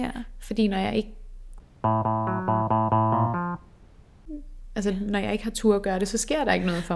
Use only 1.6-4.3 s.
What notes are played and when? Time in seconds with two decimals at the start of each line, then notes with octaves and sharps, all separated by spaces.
1.84 A2
2.05 A2
2.27 F#3
2.48 A2
2.70 A2
2.92 A2
3.12 A#2
3.34 F3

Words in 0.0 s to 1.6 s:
Ja. Fordi når jeg ikke